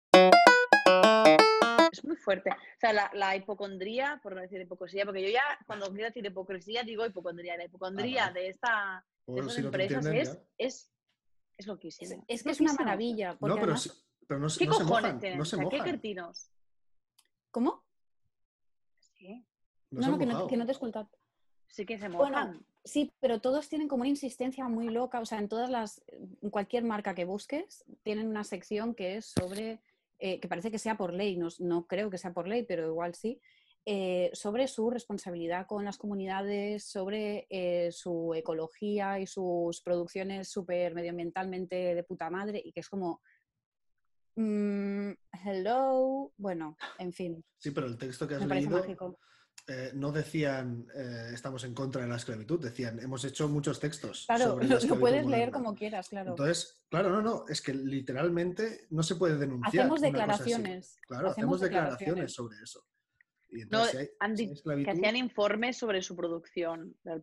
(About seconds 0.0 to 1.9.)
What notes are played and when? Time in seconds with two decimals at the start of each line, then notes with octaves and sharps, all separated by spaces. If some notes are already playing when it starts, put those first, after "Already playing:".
0.14 F#3
0.32 F5
0.47 B4
0.73 G#5
0.86 F#3
1.03 A3
1.25 D#3
1.39 A4
1.62 A#3
1.78 E4